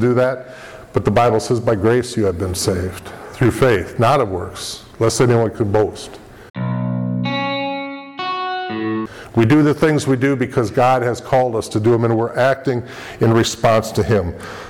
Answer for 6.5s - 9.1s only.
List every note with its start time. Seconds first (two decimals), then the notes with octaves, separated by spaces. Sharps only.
6.56 B1
7.25 C#4
8.19 F#4
8.70 A2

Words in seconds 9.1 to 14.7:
We do the things we do because God has called us to do them, and we're acting in response to Him.